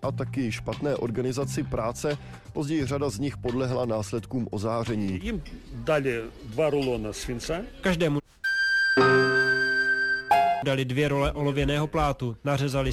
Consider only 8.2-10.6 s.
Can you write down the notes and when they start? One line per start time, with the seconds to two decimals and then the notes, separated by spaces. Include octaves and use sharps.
8.44 G6
8.97 C3 D#6
10.31 F5 G#5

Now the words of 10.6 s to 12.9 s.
dali dvě role olověného plátu, nařezali